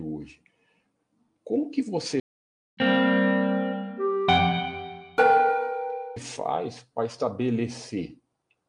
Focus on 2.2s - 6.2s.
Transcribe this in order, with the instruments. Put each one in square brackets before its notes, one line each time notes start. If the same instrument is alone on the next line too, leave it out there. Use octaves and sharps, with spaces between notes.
[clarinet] G3 [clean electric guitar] A#3 C4
[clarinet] G4
[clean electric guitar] F2 F#5 G5
[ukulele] A#4 B4 G5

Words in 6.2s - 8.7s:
faz para estabelecer